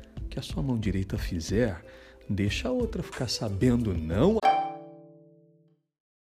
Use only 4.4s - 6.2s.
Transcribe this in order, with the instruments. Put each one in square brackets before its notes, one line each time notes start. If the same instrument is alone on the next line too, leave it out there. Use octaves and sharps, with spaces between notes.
[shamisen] D3 E3 G5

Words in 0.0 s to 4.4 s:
que a sua mão direita fizer, deixa a outra ficar sabendo, não,